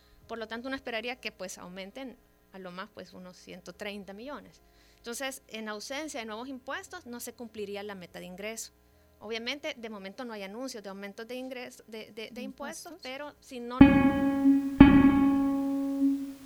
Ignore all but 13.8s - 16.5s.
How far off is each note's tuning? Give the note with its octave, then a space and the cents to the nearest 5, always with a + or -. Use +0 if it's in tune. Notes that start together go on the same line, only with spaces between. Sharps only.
C#4 -15
C#4 -10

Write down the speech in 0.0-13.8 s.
por lo tanto uno esperaría que pues aumenten a lo más pues unos 130 millones. Entonces, en ausencia de nuevos impuestos, no se cumpliría la meta de ingreso. Obviamente, de momento no hay anuncios de aumentos de ingresos, de, impuestos, pero si no,